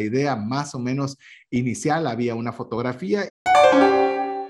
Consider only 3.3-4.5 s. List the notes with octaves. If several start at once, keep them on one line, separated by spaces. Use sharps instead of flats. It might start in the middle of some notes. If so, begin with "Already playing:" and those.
F#5
D5
C5
C#4
G4